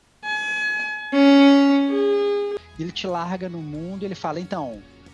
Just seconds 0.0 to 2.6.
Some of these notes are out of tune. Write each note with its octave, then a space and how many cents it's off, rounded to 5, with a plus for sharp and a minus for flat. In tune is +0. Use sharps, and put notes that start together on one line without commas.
G#5 +35
C#4 +10
G#4 -30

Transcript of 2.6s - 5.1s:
ele te larga no mundo ele fala: então,